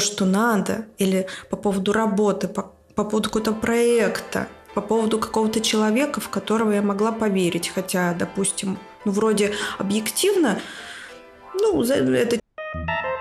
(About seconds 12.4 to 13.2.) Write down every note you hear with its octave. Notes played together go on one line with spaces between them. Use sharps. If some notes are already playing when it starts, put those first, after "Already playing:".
D#5
E2
E5 A5 A#5
C5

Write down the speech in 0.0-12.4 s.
что надо, или по поводу работы, по, по поводу какого-то проекта, по поводу какого-то человека, в которого я могла поверить. Хотя, допустим, ну, вроде объективно ну, этот